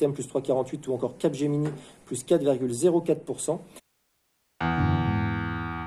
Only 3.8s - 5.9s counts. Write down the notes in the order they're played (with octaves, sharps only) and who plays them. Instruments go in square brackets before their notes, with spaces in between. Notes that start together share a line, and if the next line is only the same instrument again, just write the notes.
[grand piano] E2
[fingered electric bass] F#2 A#2 D3
G#2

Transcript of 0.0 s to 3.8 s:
plus 3,48. Ou encore Capgemini, plus 4,04%.